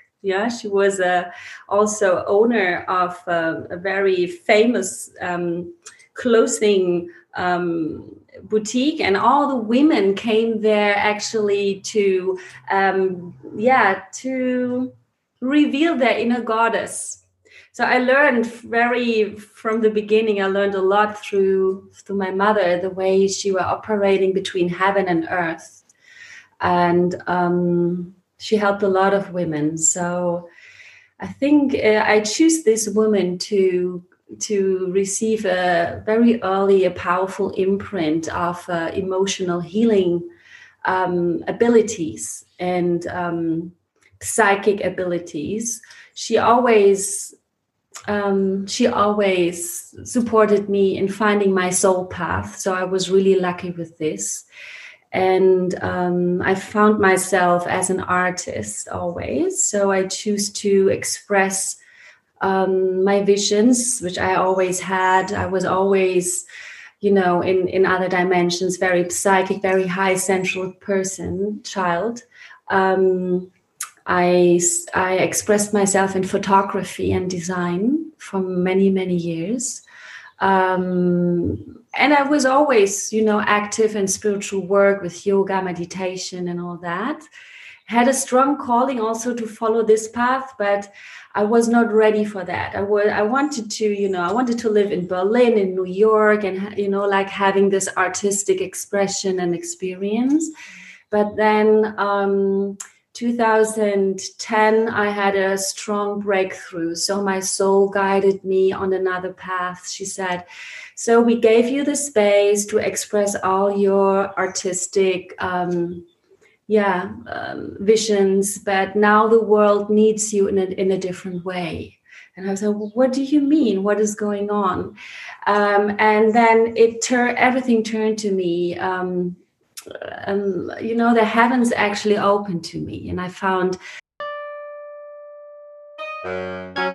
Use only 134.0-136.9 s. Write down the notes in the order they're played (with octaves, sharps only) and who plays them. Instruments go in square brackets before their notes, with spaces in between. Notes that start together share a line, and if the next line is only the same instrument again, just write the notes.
[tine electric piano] D5
[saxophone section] D#5
F#2
[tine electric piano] F#3 F6 G#6 [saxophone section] C#4